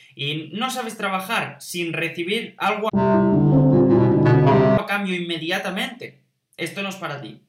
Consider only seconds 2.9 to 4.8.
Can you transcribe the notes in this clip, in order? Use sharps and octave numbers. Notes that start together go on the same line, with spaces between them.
C3 G3
E4
D3
C4
A#2 G3
A#2 E4
B2
D3
B2
C4
C#3
C3 G3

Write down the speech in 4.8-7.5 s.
a cambio inmediatamente. Esto no es para ti,